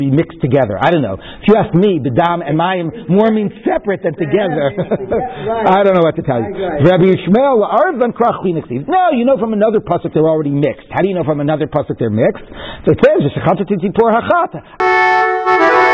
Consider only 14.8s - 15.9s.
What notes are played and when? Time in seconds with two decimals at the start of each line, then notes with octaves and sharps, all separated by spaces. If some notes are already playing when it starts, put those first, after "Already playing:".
Already playing: F#4 A4
15.45 F#4 A4
15.59 E4 G4
15.69 B4
15.72 F#4 A4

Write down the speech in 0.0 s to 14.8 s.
be mixed together. I don't know. If you ask me, bedam and mayim more means separate than together. I don't know what to tell you. Rabbi Yishmael, Arvan No, you know from another pasuk they're already mixed. How do you know from another pasuk they're mixed? So it says,